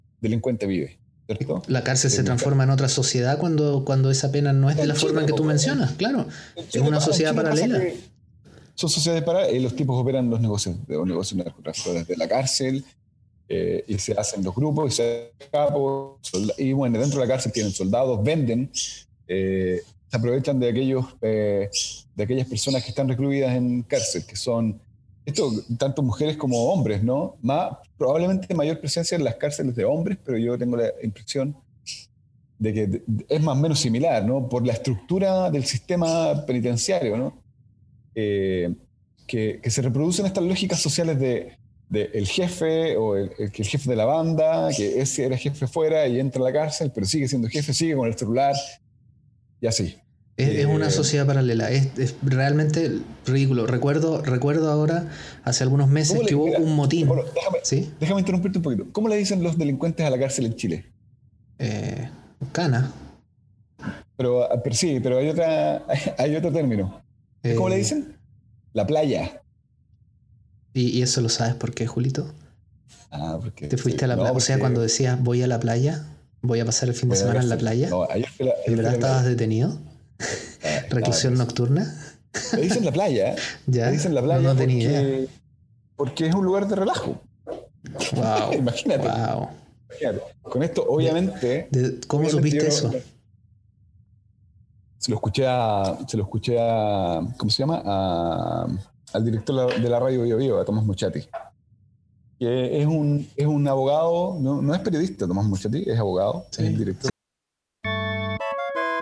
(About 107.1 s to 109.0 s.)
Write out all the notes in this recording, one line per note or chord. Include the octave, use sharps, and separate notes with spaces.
G2 A3 C#6 A6
C#5 E5 A5 B5
F5
E4 B4 C6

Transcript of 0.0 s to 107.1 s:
delincuente vive. ¿Cierto? La cárcel se transforma en otra sociedad cuando, cuando esa pena no es de la forma en que tú mencionas, claro. Es una sociedad paralela. Son sociedades paralelas y los tipos operan los negocios, los negocios narcotráficos desde la cárcel eh, y se hacen los grupos y se capos, y bueno, dentro de la cárcel tienen soldados, venden eh, se aprovechan de, aquellos, eh, de aquellas personas que están recluidas en cárcel, que son, esto, tanto mujeres como hombres, ¿no? Más, probablemente mayor presencia en las cárceles de hombres, pero yo tengo la impresión de que es más o menos similar, ¿no? Por la estructura del sistema penitenciario, ¿no? Eh, que, se reproducen estas lógicas sociales de, de el jefe o el, el, el, jefe de la banda, que ese era jefe fuera y entra a la cárcel, pero sigue siendo jefe, sigue con el celular, y así. Es, una eh, sociedad paralela, es, realmente ridículo. Recuerdo, recuerdo ahora, hace algunos meses, que hubo un motín. déjame, ¿Sí? déjame interrumpirte un poquito. ¿Cómo le dicen los delincuentes a la cárcel en Chile? Eh, cana. Pero, ah, pero, sí, pero hay, otra, hay otro término. ¿Cómo le eh, dicen? La playa. ¿Y, eso lo sabes por qué, Julito? Ah, porque. ¿Te fuiste a la playa? O sea, cuando decías voy a la playa, Voy a pasar el fin de semana en la playa. No, ayer ¿De verdad estabas detenido? Ah, ¿Reclusión nocturna? Me dicen la playa. ¿Ya? Me dicen la playa. No, tenía porque, idea. Porque es un lugar de relajo. Wow. Imagínate. Wow. Con esto, obviamente. ¿Cómo supiste eso? Se lo escuché a. Se lo escuché a. ¿Cómo se llama? A, al director de la radio Bio, Bio a Tomás Muchati que es un, es un abogado, no, no es periodista, Tomás Muchati, es abogado, sí. es director.